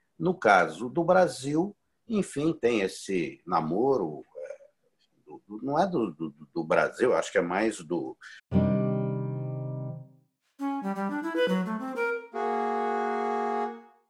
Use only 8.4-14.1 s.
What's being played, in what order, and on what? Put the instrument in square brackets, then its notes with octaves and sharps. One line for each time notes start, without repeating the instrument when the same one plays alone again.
[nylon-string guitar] C3 D#3 G3 C4 D4
[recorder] C#4
G3
G3
D4
E4
B4
F#3
A3
C4
A#4
[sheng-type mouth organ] A#3 F#4 G#4